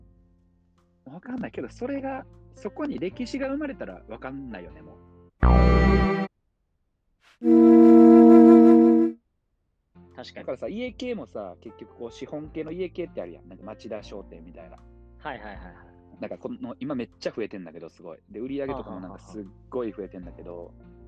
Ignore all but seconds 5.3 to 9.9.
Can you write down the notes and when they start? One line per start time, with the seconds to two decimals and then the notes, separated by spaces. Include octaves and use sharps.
5.43 B1 E3 G3 G4
7.44 A#3 E4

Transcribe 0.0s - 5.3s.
わかんないけど、それが、そこに歴史が生まれたらわかんないよね、もう。